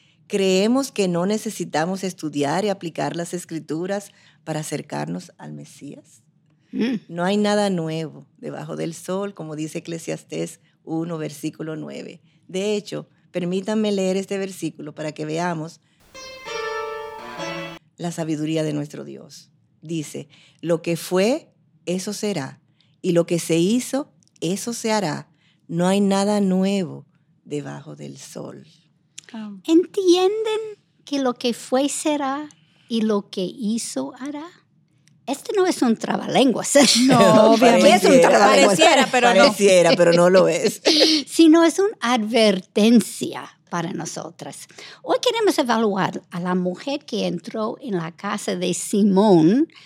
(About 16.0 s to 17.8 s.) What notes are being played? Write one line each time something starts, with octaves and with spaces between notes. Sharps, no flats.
C5
A4 A#4 D5
A#2
E3 E4 C#5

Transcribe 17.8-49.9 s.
la sabiduría de nuestro Dios. Dice, lo que fue, eso será, y lo que se hizo, eso se hará. No hay nada nuevo debajo del sol. ¿Entienden que lo que fue será y lo que hizo hará? Este no es un trabalenguas. No, obviamente. Es un trabalenguas. Pareciera, pero Pareciera, no. pero no lo es. Sino es una advertencia para nosotras. Hoy queremos evaluar a la mujer que entró en la casa de Simón